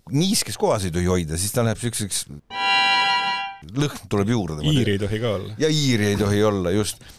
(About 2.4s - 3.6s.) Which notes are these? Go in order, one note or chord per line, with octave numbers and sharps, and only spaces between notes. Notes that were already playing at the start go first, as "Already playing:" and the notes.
G5 B5 F6 G#6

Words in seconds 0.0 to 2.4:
niiskes kohas ei tohi hoida, siis ta läheb niisuguseks,